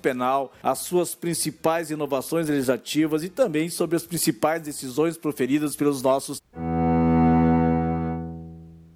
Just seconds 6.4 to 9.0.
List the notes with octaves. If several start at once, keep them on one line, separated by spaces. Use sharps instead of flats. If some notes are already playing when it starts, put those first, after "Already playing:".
E2 B3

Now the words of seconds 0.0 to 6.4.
penal, as suas principais inovações legislativas e também sobre as principais decisões proferidas pelos nossos